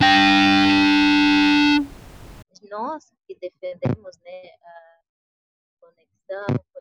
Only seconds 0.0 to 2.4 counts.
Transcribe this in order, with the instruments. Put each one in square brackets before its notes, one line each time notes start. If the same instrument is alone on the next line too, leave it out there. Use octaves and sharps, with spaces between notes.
[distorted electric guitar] D4 G5